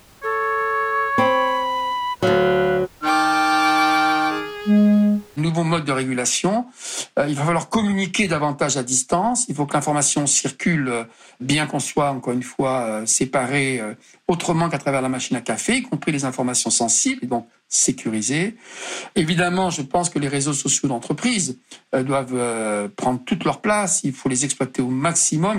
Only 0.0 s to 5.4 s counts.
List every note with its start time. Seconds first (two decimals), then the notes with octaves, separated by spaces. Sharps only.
0.23 A4 C#5
1.18 C4 B5
2.22 D2 F#3 B4 F5
3.04 D#3 G5 A5 D6 F6
4.33 G#4
4.66 G#3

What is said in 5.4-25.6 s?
nouveaux modes de régulation. Euh, il va falloir communiquer davantage à distance. Il faut que l'information circule, bien qu'on soit encore une fois séparé autrement qu'à travers la machine à café, y compris les informations sensibles, donc sécurisées. Évidemment, je pense que les réseaux sociaux d'entreprise doivent prendre toute leur place. Il faut les exploiter au maximum.